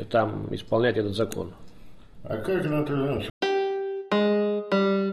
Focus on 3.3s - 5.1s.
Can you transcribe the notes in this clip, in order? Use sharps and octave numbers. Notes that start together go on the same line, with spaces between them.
G4
G#3
G3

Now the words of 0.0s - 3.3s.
там, исполнять этот закон. А как Анатолий Иванович,